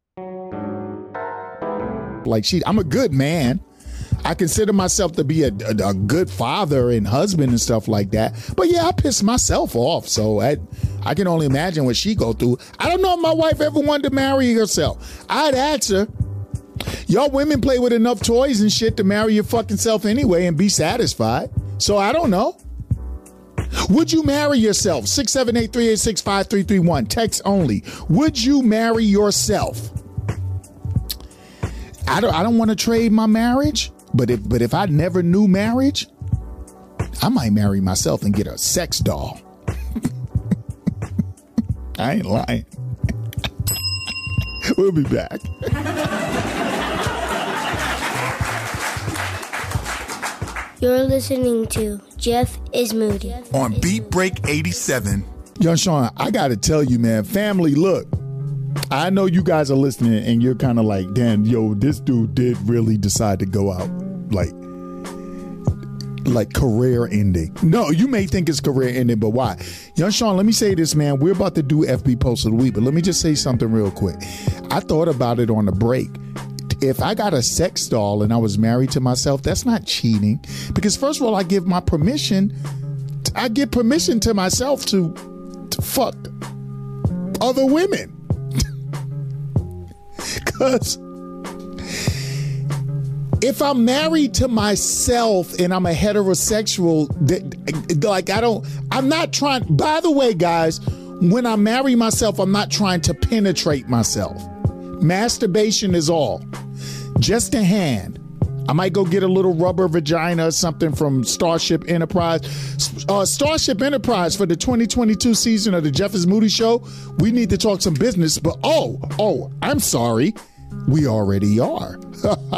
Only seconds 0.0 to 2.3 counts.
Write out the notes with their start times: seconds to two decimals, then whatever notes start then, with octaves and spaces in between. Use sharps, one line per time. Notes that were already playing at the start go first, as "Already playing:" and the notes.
0.17 F#3
0.52 G#2 F#3 D4
1.14 A#4 C5 E5 F#5 A5
1.62 E3 G#3 B3 D#4 E4 G4
1.80 C2 A2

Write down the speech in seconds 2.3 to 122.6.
like she. I'm a good man. I consider myself to be a, a, a, good father and husband and stuff like that. But yeah, I piss myself off. So I, I can only imagine what she go through. I don't know if my wife ever wanted to marry herself. I'd answer. Y'all women play with enough toys and shit to marry your fucking self anyway and be satisfied. So I don't know. Would you marry yourself? 678-386-5331. Text only. Would you marry yourself? I don't I don't want to trade my marriage, but if but if I never knew marriage, I might marry myself and get a sex doll. I ain't lying. we'll be back. You're listening to Jeff is Moody on Beat Break 87. Young Sean, I got to tell you, man, family, look. I know you guys are listening and you're kind of like, damn, yo, this dude did really decide to go out like like career ending. No, you may think it's career ending, but why? Young Sean, let me say this, man. We're about to do FB post of the week, but let me just say something real quick. I thought about it on the break if I got a sex doll and I was married to myself, that's not cheating. Because first of all, I give my permission. I give permission to myself to, to fuck other women. Because if I'm married to myself and I'm a heterosexual, like I don't, I'm not trying. By the way, guys, when I marry myself, I'm not trying to penetrate myself. Masturbation is all just a hand. I might go get a little rubber vagina or something from Starship Enterprise. Uh, Starship Enterprise for the 2022 season of the Jeff is Moody Show. We need to talk some business, but oh, oh, I'm sorry. We already are.